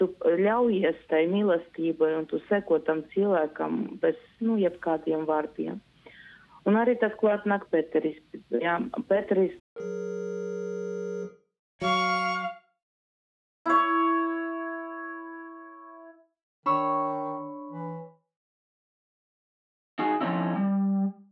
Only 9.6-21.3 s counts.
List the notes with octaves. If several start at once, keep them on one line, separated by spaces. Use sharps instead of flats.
F#3 G#4 A#4
F#3 F5 C#6
E4 C#5
D#3 D4 C#5 B5 C#6 E6
E3
D#4 F#4 G#4
F3 A3 C4 C#4 D#4 E4
G3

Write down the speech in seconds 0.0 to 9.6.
tu ļaujies tai mīlestībai un tu seko tam cilvēkam bez, nu, jebkādiem vārdiem. Un arī tas klāt nāk Peteris. Jā, Peteris,